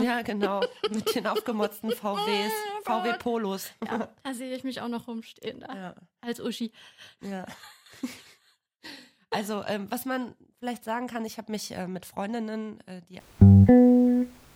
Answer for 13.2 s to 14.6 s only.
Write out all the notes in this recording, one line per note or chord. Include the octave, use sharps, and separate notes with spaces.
G2
B3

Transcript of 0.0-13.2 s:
Ja, genau. Mit den aufgemotzten VWs, oh, VW Polos. Ja, da sehe ich mich auch noch rumstehen da. Ja. Als Uschi. Ja. Also ähm, was man vielleicht sagen kann, ich habe mich äh, mit Freundinnen, äh, die